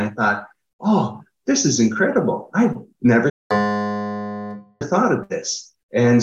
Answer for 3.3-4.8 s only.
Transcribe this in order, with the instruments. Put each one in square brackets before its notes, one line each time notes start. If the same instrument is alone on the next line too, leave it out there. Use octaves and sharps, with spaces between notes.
[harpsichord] G#2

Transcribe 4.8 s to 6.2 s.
thought of this. And